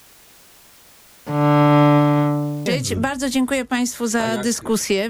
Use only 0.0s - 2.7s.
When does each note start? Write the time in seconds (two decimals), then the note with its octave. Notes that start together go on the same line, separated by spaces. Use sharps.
1.32 D3